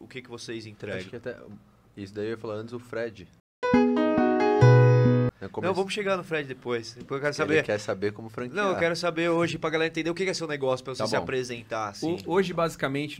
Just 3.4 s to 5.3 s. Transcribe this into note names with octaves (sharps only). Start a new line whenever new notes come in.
B4
B3 G#4
D#4
B3 F#4
G#4
B2 B4
B3